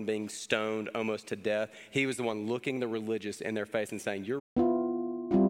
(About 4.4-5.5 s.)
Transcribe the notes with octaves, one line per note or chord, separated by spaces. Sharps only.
B3 E4 F4
G3 C4 E4 F4